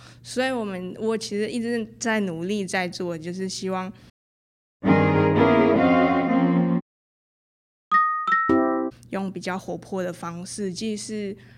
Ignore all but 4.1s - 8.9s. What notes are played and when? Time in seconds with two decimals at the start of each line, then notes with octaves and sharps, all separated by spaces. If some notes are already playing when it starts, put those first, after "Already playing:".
4.83 G2 D#3 C4 G#4 A#4
5.34 A#3 B3 C#4 E4 G#4 A#4
5.78 F2 C4 C#4 F#4 D#5 F5
6.27 F3 A#3 C4 C#4
7.92 D#6 A#6
8.27 E6 A#6
8.49 C4 E4 G4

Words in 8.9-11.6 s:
用比较活泼的方式，既是